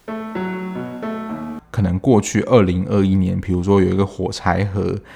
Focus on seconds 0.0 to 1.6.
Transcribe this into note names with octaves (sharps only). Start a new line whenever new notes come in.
A3
F#3
B2
A3
D#2